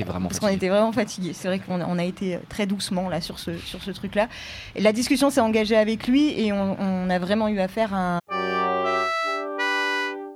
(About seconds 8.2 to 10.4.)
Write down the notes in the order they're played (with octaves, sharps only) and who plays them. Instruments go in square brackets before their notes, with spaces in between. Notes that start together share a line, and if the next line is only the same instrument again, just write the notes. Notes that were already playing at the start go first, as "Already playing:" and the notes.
[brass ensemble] F#2 F#3 G4 [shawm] D5
[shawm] E5
[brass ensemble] D4 G4
[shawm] B4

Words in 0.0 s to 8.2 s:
vraiment parce qu'on était vraiment fatigués. C'est vrai qu'on a, on a été très doucement là sur ce sur ce truc-là. Et la discussion s'est engagée avec lui et on, on a vraiment eu affaire à